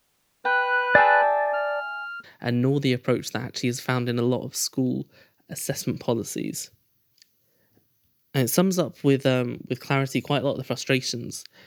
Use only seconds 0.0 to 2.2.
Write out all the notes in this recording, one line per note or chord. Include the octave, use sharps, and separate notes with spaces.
B4 G5 F#6
G#4 D5 E5 G5 A5
F6